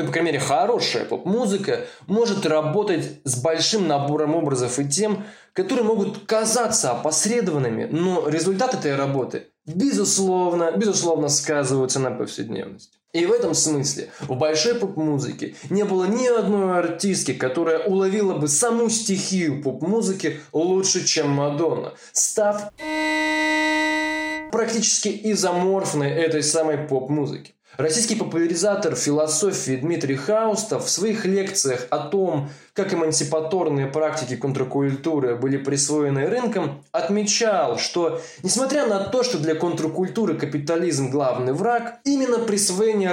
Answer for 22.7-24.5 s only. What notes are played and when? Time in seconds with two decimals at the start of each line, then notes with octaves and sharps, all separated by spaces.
22.84 D#4 B6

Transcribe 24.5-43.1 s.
практически изоморфной этой самой поп-музыки. Российский популяризатор философии Дмитрий Хаустов в своих лекциях о том, как эмансипаторные практики контркультуры были присвоены рынкам, отмечал, что несмотря на то, что для контркультуры капитализм главный враг, именно присвоение